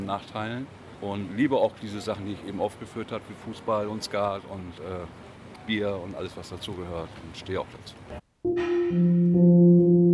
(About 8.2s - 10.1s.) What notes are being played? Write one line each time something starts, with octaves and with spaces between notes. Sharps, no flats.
F4
F3
F3
F3